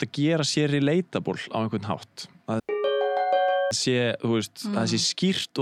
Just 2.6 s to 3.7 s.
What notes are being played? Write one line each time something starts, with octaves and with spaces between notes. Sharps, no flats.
G#4
C#5
F#5
F#5
C#5
C#5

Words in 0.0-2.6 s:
ert að gera sé relatable á einhvern hátt. Að